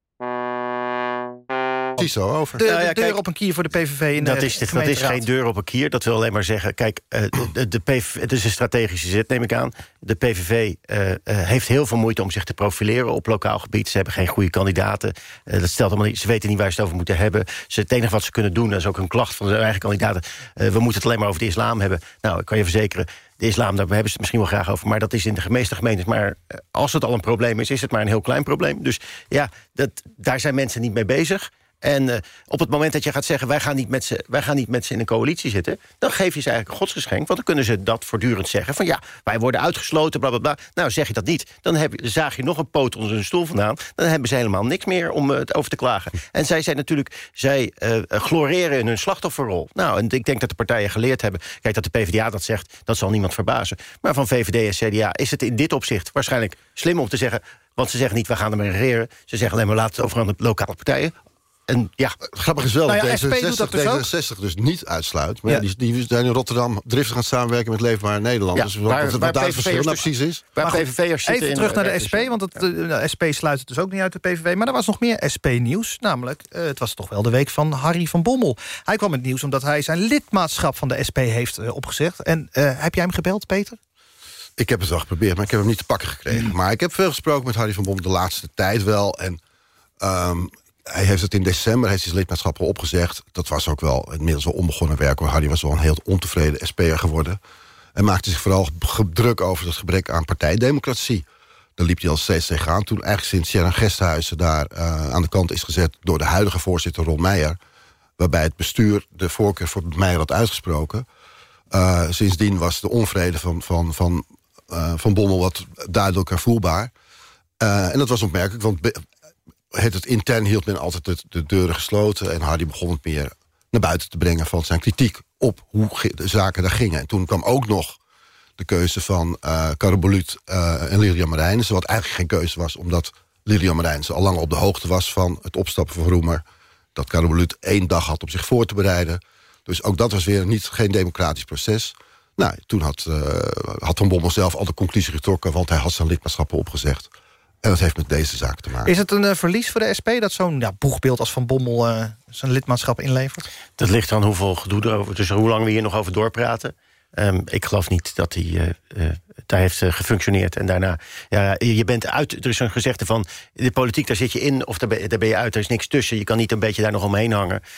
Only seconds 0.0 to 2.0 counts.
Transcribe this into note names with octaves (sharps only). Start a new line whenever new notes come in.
B2
C3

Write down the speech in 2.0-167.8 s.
Precies zo over. De, deur op een kier voor de PVV in dat de is, dat is geen deur op een kier. Dat wil alleen maar zeggen... Kijk, uh, de, de PVV, het is een strategische zet, neem ik aan. De PVV uh, uh, heeft heel veel moeite om zich te profileren op lokaal gebied. Ze hebben geen goede kandidaten. dat stelt allemaal niet, ze weten niet waar ze het over moeten hebben. Ze, het enige wat ze kunnen doen, dat is ook een klacht van de eigen kandidaten... we moeten het alleen maar over de islam hebben. Nou, ik kan je verzekeren de islam, daar hebben ze het misschien wel graag over... maar dat is in de meeste gemeentes. Maar eh, als het al een probleem is, is het maar een heel klein probleem. Dus ja, dat, daar zijn mensen niet mee bezig. En uh, op het moment dat je gaat zeggen... wij gaan niet met ze, wij gaan niet met ze in een coalitie zitten... dan geef je ze eigenlijk een godsgeschenk. Want dan kunnen ze dat voortdurend zeggen. Van ja, wij worden uitgesloten, bla bla bla. Nou, zeg je dat niet. Dan heb, zaag je nog een poot onder hun stoel vandaan. Dan hebben ze helemaal niks meer om uh, over te klagen. En zij zijn natuurlijk... zij uh, gloreren in hun slachtofferrol. Nou, en ik denk dat de partijen geleerd hebben... kijk, dat de PvdA dat zegt, dat zal niemand verbazen. Maar van VVD en CDA is het in dit opzicht waarschijnlijk slim om te zeggen... Want ze zeggen niet, we gaan ermee regeren. Ze zeggen alleen maar, laten het over aan de lokale partijen. En ja, grappig is wel nou ja, dat SP doet dat dus D66 dus niet uitsluit. Maar ja. die, die zijn in Rotterdam driftig gaan samenwerken met Leefbaar Nederland. Ja, dus waar, wat, waar daar het verschil nou precies is. Waar PVV'ers zitten Even in, terug naar de SP, want het, de SP sluit het dus ook niet uit de PVV. Maar er was nog meer SP-nieuws, namelijk... Uh, het was toch wel de week van Harry van Bommel. Hij kwam met nieuws omdat hij zijn lidmaatschap van de SP heeft uh, opgezegd. En heb jij hem gebeld, Peter? Ik heb het wel geprobeerd, maar ik heb hem niet te pakken gekregen. Mm. Maar ik heb veel gesproken met Harry van Bommel de laatste tijd wel. En um, hij heeft het in december, heeft zijn lidmaatschap opgezegd. Dat was ook wel inmiddels wel onbegonnen werk. Hoor. Harry was wel een heel ontevreden SP'er geworden. En maakte zich vooral druk over het gebrek aan partijdemocratie. Daar liep hij al steeds tegenaan. Toen eigenlijk sinds Sharon Gesthuizen daar uh, aan de kant is gezet... door de huidige voorzitter Ron Meijer... waarbij het bestuur de voorkeur voor Meijer had uitgesproken... Uh, sindsdien was de onvrede van, van, van, uh, van Bommel wat duidelijker voelbaar. en dat was opmerkelijk, want het, het intern hield men altijd de, de, deuren gesloten... en Hardy begon het meer naar buiten te brengen van zijn kritiek... op hoe de zaken daar gingen. En toen kwam ook nog de keuze van uh, uh, en Lilian Marijnissen... wat eigenlijk geen keuze was, omdat Lilian Marijnissen... al lang op de hoogte was van het opstappen van Roemer... dat Carabolut één dag had om zich voor te bereiden. Dus ook dat was weer niet, geen democratisch proces... Nou, toen had, uh, had Van Bommel zelf al de conclusie getrokken... want hij had zijn lidmaatschappen opgezegd. En dat heeft met deze zaak te maken. Is het een uh, verlies voor de SP dat zo'n ja, boegbeeld als Van Bommel uh, zijn lidmaatschap inlevert? Dat ligt aan hoeveel gedoe erover. Dus hoe lang we hier nog over doorpraten. Um, ik geloof niet dat hij uh, uh, daar heeft uh, gefunctioneerd. En daarna, ja, je bent uit. Er is een gezegde van, de politiek, daar zit je in of daar ben, daar ben je uit. Er is niks tussen. Je kan niet een beetje daar nog omheen hangen.